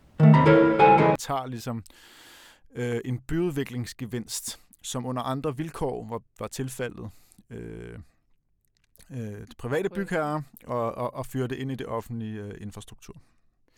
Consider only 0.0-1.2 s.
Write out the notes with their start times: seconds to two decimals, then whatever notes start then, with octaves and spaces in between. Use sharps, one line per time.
0.20 D#3 A3
0.34 D#2 C3 A#5 B5
0.46 E4 A4 A#4 C#5
0.79 C#2 G3 F#4 A4 C5 G#5
0.98 C#3 E3 G#3 A4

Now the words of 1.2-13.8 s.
tager ligesom øh, en byudviklingsgevinst, som under andre vilkår var, var tilfældet øh, øh, private bygherrer, og, og, og fyre det ind i det offentlige øh, infrastruktur.